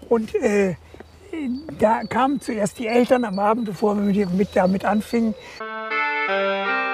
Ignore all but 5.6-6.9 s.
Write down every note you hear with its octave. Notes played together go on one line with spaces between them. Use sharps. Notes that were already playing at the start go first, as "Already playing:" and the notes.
Already playing: A3
D4 A4
G3
C4 G4 A#4